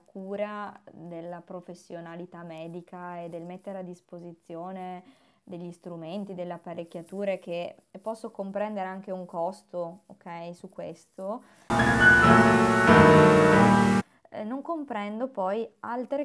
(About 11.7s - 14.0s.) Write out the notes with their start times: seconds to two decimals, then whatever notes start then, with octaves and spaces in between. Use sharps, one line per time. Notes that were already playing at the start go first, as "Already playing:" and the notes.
Already playing: C2 A#2 F3 A3 A6
11.79 G#6
12.00 F#6
12.22 A#2 F#3 A3 E6
12.87 G2 D#3 F#3 A3
13.52 A#2 G3